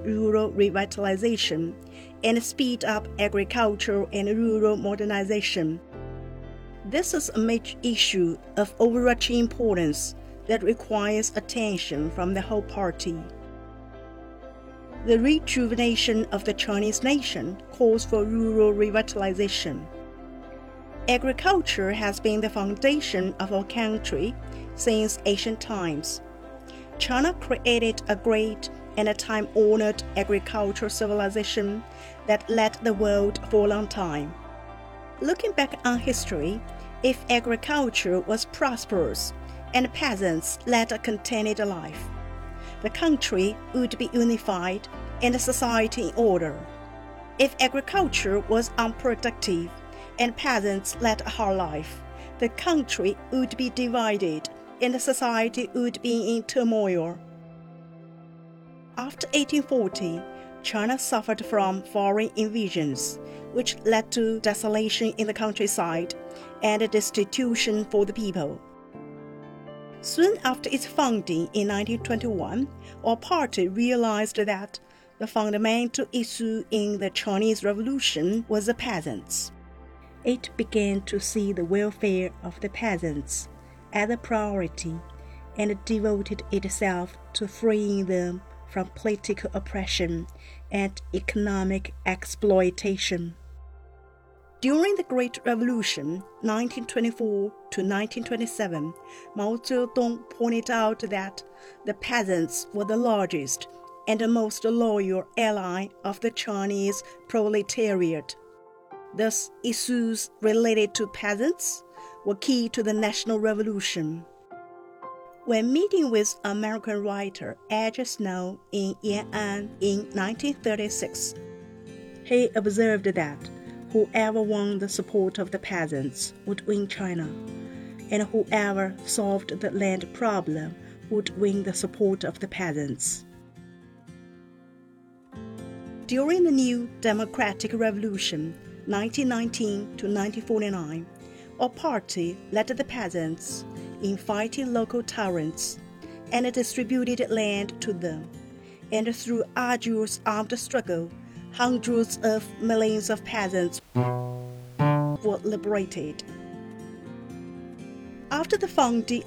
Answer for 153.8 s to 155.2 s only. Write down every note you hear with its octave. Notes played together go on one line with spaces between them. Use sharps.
B2
D3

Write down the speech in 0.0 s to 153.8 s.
rural revitalization, and speed up agricultural and rural modernization. This is a major issue of overarching importance that requires attention from the whole party. The rejuvenation of the Chinese nation calls for rural revitalization. Agriculture has been the foundation of our country since ancient times. China created a great and a time honored agricultural civilization that led the world for a long time. Looking back on history, if agriculture was prosperous and peasants led a contented life, the country would be unified and the society in order. If agriculture was unproductive and peasants led a hard life, the country would be divided and the society would be in turmoil. After 1840, China suffered from foreign invasions, which led to desolation in the countryside and destitution for the people. Soon after its founding in 1921, our party realized that the fundamental issue in the Chinese Revolution was the peasants. It began to see the welfare of the peasants as a priority and devoted itself to freeing them from political oppression and economic exploitation. During the Great Revolution, 1924 to 1927, Mao Zedong pointed out that the peasants were the largest and the most loyal ally of the Chinese proletariat. Thus, issues related to peasants were key to the national revolution. When meeting with American writer Edgar Snow in Yan'an in 1936, he observed that whoever won the support of the peasants would win China, and whoever solved the land problem would win the support of the peasants. During the new democratic revolution, 1919 to 1949, our party led the peasants in fighting local tyrants and distributed land to them, and through arduous armed struggle, hundreds of millions of peasants